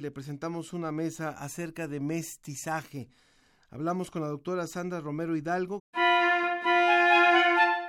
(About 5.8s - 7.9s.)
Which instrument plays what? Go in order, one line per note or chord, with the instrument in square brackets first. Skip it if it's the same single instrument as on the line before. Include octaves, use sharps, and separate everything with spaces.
[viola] F4 [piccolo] B5
[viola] F4 [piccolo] B5
[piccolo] G#5
G#5
F#5
A5